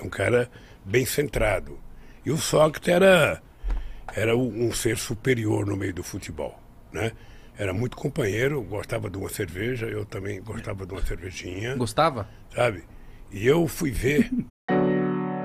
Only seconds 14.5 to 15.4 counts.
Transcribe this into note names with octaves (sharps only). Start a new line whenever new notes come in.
D3 F#3 B3 F#5 A#6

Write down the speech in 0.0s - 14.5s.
é um cara bem centrado. E o Sócrates era, era um um ser superior no meio do futebol, né? Era muito companheiro, gostava de uma cerveja, eu também gostava de uma cervejinha Gostava? sabe? E eu fui ver,